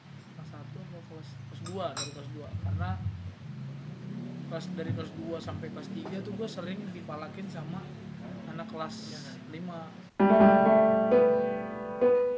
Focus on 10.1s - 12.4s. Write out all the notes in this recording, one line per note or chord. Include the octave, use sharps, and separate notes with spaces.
G3
A3
G3
A3
B3
B3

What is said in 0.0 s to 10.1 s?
kelas 1 atau kelas kelas 2 dari kelas 2 karena kelas dari kelas 2 sampai kelas 3 tuh gue sering dipalakin sama anak kelas 5